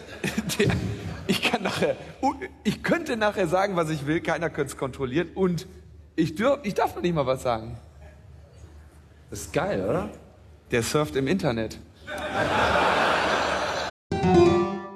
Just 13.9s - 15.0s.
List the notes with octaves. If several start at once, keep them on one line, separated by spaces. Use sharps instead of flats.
G4
F#3
F4
G3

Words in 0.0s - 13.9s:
der, ich kann nachher, ich könnte nachher sagen, was ich will, keiner könnte es kontrollieren und ich, dürf, ich darf noch nicht mal was sagen. Das ist geil, oder? Der surft im Internet.